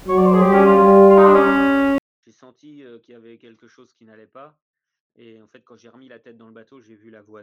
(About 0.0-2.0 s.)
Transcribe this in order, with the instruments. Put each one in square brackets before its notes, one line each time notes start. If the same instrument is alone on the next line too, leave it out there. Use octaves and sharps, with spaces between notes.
[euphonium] F#3 [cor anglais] C#5
[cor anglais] D5
C5
G#4
[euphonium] G3 [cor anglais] G4
[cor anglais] C#4
F4
[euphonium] G3
[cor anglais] F4
D#4
D4
C#4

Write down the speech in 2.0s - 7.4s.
J'ai senti, qu'il y avait quelque chose qui n'allait pas et en fait, quand j'ai remis la tête dans le bateau, j'ai vu la voie